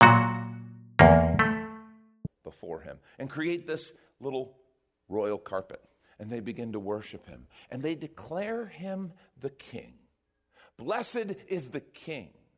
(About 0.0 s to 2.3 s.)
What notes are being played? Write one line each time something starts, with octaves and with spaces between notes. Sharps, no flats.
A#2 F#3 F#4
E2 A#3
A3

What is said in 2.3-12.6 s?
before him and create this little royal carpet. And they begin to worship him. And they declare him the king. Blessed is the king